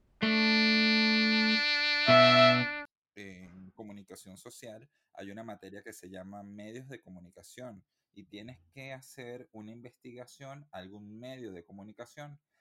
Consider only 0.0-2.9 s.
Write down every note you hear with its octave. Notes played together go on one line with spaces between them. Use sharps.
A3 D4
B2 B3 E5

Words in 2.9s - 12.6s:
en comunicación social, hay una materia que se llama medios de comunicación y tienes que hacer una investigación, algún medio de comunicación.